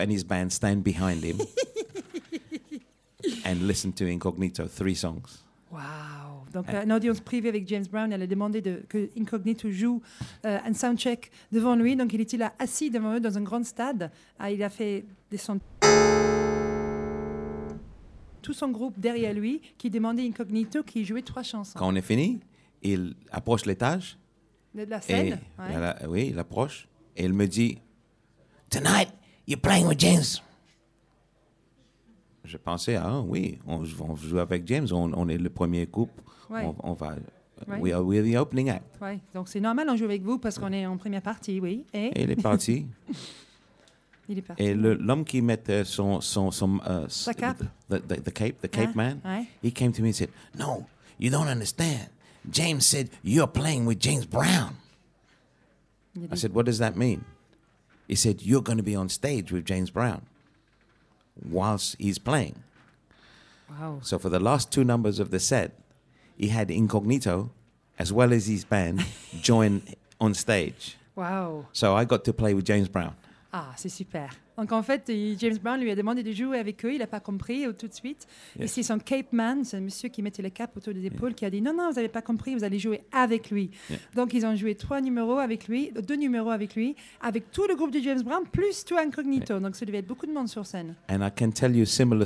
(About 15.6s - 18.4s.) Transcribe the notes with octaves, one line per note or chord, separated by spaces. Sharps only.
D2 G#4 A4 A#5 B5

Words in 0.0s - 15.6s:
and his band stand behind him and listen to Incognito, three songs. Waouh. Donc une audience privée avec James Brown, elle a demandé de, que Incognito joue euh, un soundcheck devant lui. Donc il était là assis devant eux dans un grand stade? Ah, il a fait descendre